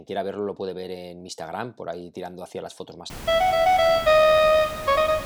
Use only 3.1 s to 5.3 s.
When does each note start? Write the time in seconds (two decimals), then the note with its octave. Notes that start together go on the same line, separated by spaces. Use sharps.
3.28 E5
3.40 F#5
3.53 E5
3.66 F#5
3.79 E5
4.07 D#5
4.88 C#5
4.97 D#5
5.08 D#5